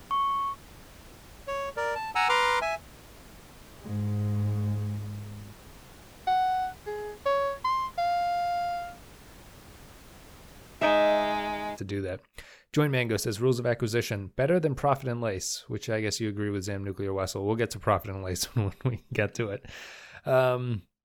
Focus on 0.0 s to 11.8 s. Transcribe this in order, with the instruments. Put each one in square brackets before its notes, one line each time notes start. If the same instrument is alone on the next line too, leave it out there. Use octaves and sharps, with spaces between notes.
[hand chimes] C#6
[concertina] C#5
A#4 D5
A5
F#5 G#5 A#5 E6
B4 A#5 C6 D6 F6
E5 G#5
[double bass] G#2 G#3
[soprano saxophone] F#5
G#4
C#5
C6
F5
[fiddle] G#3 [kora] D#4 E5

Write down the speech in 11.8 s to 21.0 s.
to do that. Join Mango says rules of acquisition better than profit and lace, which I guess you agree with Zam Nuclear Wessel. We'll get to profit and lace when we get to it. Um,